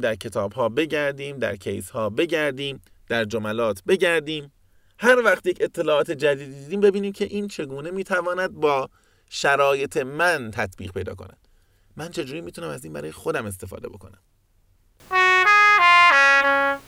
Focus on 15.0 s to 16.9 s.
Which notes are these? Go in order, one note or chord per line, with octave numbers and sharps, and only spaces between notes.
F#4
G#4
F4
C#4
C#4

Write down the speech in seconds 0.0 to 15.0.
در کتاب ها بگردیم در کیس ها بگردیم در جملات بگردیم. هر وقت یک اطلاعات جدیدی دیدیم ببینیم که این چگونه می‌تواند با شرایط من تطبیق پیدا کند. من چجوری می‌تونم از این برای خودم استفاده بکنم؟